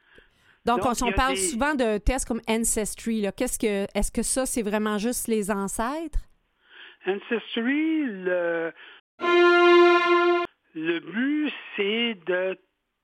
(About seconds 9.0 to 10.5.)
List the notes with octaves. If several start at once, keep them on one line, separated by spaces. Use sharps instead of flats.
F4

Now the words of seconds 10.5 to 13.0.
le but, c'est de